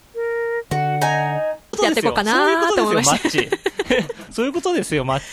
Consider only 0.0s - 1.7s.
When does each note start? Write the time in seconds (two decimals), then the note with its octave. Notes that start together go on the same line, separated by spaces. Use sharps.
0.15 A#4
0.71 D3 F#4 F#5
1.02 D#4 G#5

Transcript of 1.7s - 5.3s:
ちょっとやっていこうかなと思いましたそういうことですよ、マッチ。